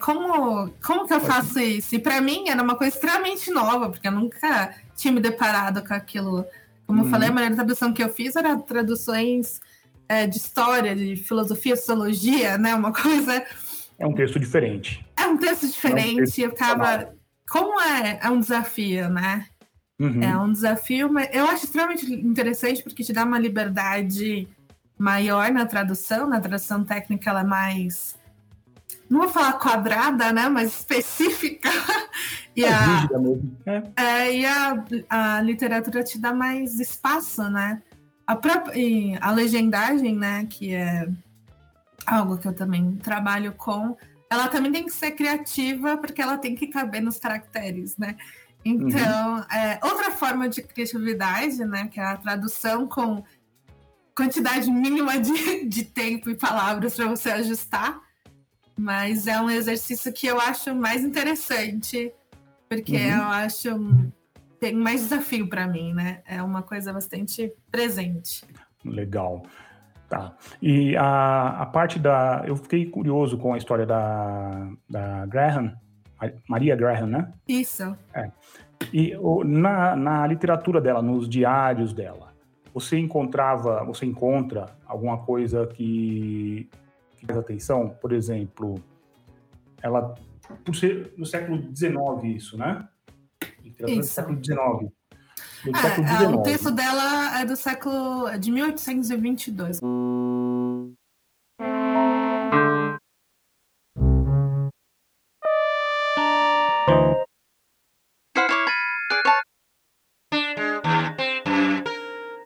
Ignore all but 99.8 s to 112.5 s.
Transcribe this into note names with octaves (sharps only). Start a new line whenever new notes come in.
B2
A3 C4
E5 A#5
D3 G#3 C6 G6
C2
C#3
D5 D#5
D4 A#5
D2 E3 C5 D#5
E4 C5 F#5 F6 C7 C#7
E4 C#5 D6
B5 G#6 A6 D#7
G#4 D5 F#6
C#5 A5
D4
G#3
D#2
C4
F#2
A#4